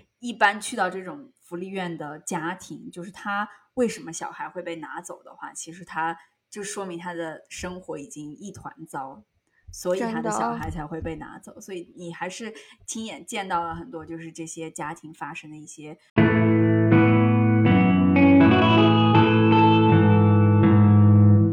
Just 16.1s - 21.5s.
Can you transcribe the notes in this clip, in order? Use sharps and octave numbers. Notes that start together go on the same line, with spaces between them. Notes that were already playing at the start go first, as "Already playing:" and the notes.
A2 E3 A3
A2 E3 B3
F#2 E3 B3
C#4
A2 E3 E4
F#4
E4
G#4
A2 E3 A4
A4
G#2 E3
G#2 E3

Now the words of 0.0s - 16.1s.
一般去到这种福利院的家庭，就是他为什么小孩会被拿走的话，其实他就说明他的生活已经一团糟，所以他的小孩才会被拿走。所以你还是亲眼见到了很多就是这些家庭发生的一些